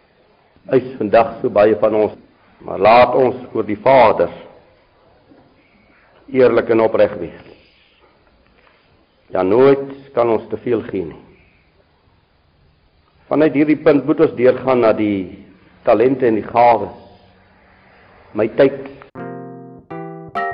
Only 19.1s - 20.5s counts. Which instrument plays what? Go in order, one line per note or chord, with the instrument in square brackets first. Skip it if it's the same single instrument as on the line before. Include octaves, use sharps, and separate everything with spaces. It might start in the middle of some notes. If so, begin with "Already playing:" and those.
[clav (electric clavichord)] C3 F3 A#3
E3 G4
[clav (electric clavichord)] G4 A#4 C#5 [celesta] F5 E6 A#6